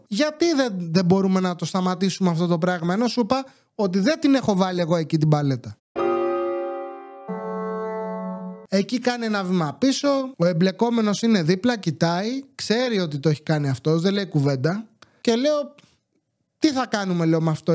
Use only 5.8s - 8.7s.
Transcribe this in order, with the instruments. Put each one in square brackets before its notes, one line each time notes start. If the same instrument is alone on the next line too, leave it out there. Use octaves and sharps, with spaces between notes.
[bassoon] C#4 [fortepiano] F4 G4 D#6
[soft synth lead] F#3 [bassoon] A3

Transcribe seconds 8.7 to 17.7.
Εκεί κάνει ένα βήμα πίσω, ο εμπλεκόμενος είναι δίπλα, κοιτάει, ξέρει ότι το έχει κάνει αυτός, δεν λέει κουβέντα. Και λέω, τι θα κάνουμε, λέω με αυτό.